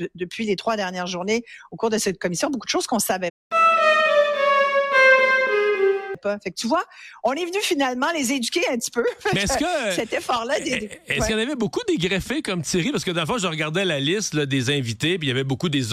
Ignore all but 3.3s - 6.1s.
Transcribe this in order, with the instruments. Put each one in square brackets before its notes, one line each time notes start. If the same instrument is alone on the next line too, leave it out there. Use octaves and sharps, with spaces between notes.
[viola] E5
D#5
D5
C#5
C5
C5
G#4
G4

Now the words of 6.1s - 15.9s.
pas. Fait que tu vois, on est venu finalement les éduquer un petit peu. Mais est-ce que cet effort-là, est-ce qu'il y en avait beaucoup des greffés comme Thierry? Parce que d'abord je regardais la liste des invités, puis il y avait beaucoup des